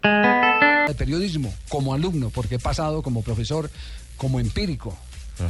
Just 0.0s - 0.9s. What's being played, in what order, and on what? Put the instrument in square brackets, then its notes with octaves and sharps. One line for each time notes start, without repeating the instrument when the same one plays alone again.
[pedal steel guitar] G#3
B3
A4
D4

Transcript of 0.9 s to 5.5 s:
de periodismo como alumno, porque he pasado como profesor, como empírico.